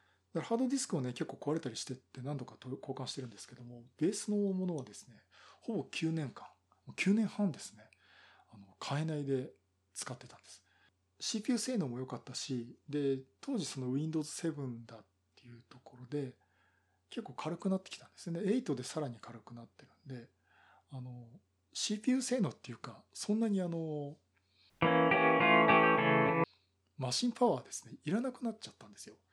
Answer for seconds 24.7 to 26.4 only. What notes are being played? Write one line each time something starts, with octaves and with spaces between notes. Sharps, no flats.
E3 A#3 C#4
E3 A#3 C#4 G4
E3 A3 C#4 F4
E3 A3 C#4 G4
G4
C#3 E3 A3 C#4 A4
C#3 E3